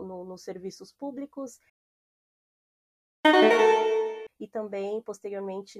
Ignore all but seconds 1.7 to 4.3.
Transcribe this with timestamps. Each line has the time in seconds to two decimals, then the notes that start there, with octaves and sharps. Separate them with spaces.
3.25 D#4
3.33 F#4
3.42 A3
3.50 A#4
3.59 A4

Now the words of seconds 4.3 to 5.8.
e também, posteriormente,